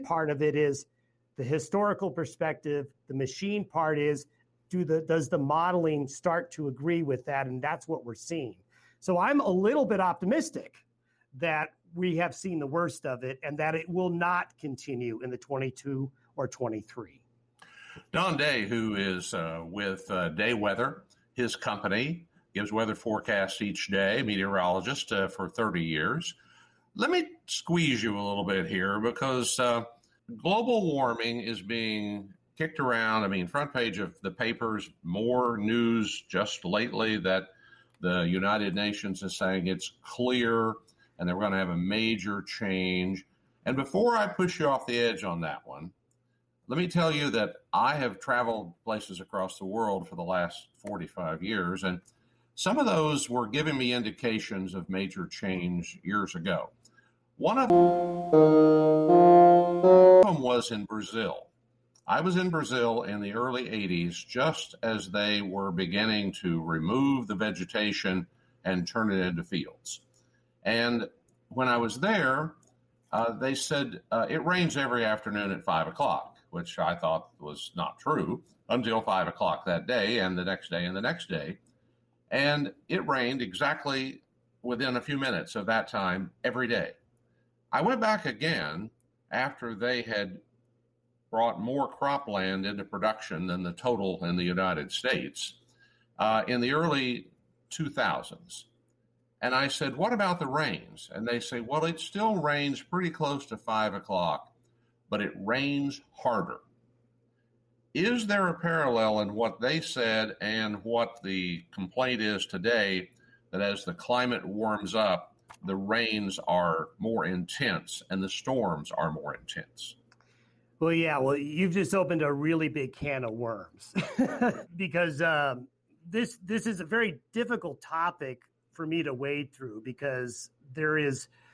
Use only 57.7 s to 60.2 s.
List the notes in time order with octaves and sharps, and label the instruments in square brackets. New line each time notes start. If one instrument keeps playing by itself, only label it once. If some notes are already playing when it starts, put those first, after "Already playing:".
Already playing: [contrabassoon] F3
D#3
F3
F#3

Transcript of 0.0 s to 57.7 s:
part of it is the historical perspective, the machine part is do the does the modeling start to agree with that and that's what we're seeing. So I'm a little bit optimistic that we have seen the worst of it and that it will not continue in the 22 or 23. Don Day, who is uh, with uh, Day Weather, his company, gives weather forecasts each day, meteorologist uh, for 30 years. Let me squeeze you a little bit here because uh, global warming is being kicked around. I mean, front page of the papers, more news just lately that the United Nations is saying it's clear and they're going to have a major change. And before I push you off the edge on that one, let me tell you that I have traveled places across the world for the last 45 years, and some of those were giving me indications of major change years ago. One of